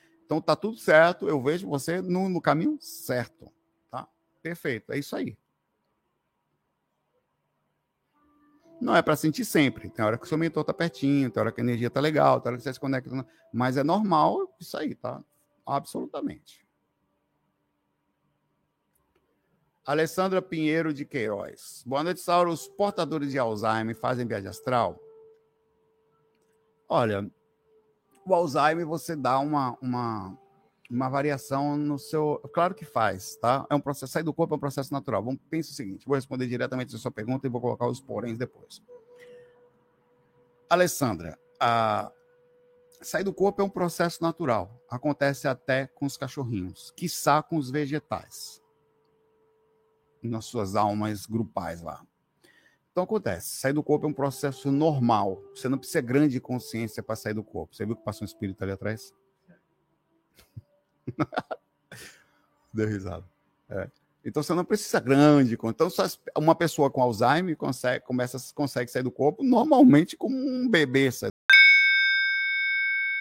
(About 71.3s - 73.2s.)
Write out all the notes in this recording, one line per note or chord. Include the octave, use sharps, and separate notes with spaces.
G6 C#7